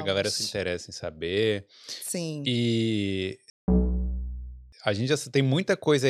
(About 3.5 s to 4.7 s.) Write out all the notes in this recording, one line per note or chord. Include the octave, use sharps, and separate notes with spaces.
B1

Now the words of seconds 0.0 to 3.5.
galera se vamos. interessa em saber. Sim. E